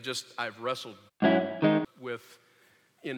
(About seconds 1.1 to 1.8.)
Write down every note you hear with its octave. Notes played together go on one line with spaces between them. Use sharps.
G#2 F#3 C#4 E4
D#3 G#3 D#4